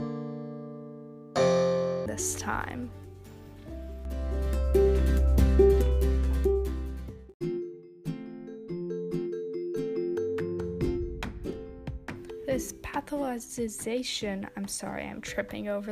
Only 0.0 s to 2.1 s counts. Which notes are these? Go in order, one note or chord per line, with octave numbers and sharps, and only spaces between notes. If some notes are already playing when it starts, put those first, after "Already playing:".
Already playing: D3 A#3
F2 C3 F3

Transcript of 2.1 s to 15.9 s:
this time. Pathologization, I'm sorry, I'm tripping over